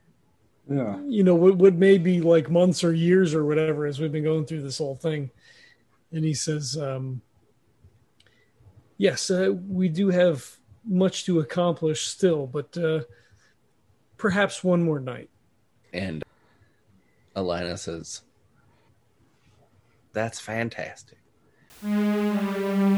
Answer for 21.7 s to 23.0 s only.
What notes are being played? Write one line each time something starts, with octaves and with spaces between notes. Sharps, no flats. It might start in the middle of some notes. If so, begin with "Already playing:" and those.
G#3
G3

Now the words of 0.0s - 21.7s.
Yeah. you know what what may be like months or years or whatever as we've been going through this whole thing and he says um yes uh, we do have much to accomplish still but uh perhaps one more night And Alina says, "That's fantastic.